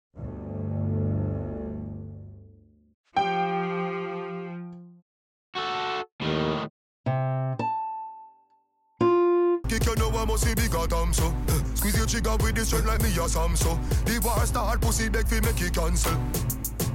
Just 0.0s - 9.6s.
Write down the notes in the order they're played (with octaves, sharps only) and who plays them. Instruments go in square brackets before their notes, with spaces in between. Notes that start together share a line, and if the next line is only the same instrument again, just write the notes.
[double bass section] G1 D2
[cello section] F3 [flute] G4 [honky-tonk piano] G5
[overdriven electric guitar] F#4 A4
[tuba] D#2 [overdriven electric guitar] A2 D#3
[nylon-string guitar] C3
A5
F4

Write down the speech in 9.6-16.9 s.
kick you know I must see bigger thumb so eh, Squeeze your trigger with the strength like me a Sam so. The war start pussy beg fi make it cancel